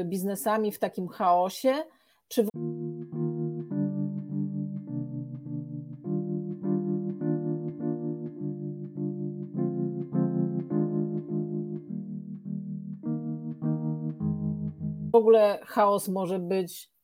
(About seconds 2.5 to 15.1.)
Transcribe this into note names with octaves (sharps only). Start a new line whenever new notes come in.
D#3 A#3 F4
D#3 A#3 F4
D3 G3 D4
D3 G3 D4
C3 D#3 A#3 D4
C3 D#3 A#3 D4
D#3 G3 D4 F4
D#3 G3 D4 F4
D#3 A#3 D4 F4
D#3 A#3 D4 F4
D3 G3 D4 F4
D3 G3 D4 F4
D3 F3 G#3 C4 F4
D3 F3 G#3 C4 F4
D#3 G#3 D4 F4
D#3 G#3 D4 F4
D#3 G3 A#3
D#3 G3 A#3
D#3 A#3 D#4
D#3 A#3 D#4
F2 D#3 G#3
F2 D#3 G#3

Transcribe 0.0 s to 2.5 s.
biznesami w takim chaosie? Czy w